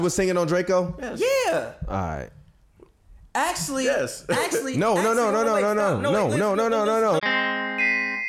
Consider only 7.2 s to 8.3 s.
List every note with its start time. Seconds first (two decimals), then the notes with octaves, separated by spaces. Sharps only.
7.23 G#3 C4
7.78 B6 C7 D#7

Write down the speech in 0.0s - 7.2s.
was singing on Draco. Yeah. All right. Actually, Yes. actually, No, no, actually, no, no, no, no, no, no, no, no, no, no, no,